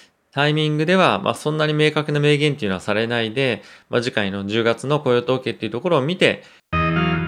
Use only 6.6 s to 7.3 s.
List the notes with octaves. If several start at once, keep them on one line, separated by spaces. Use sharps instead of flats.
E2 D#5
F#3 F5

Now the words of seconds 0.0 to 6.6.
タイミングでは、まあ、そんなに明確な明言っていうのはされないで、まあ、次回の10月の雇用統計っていうところを見て、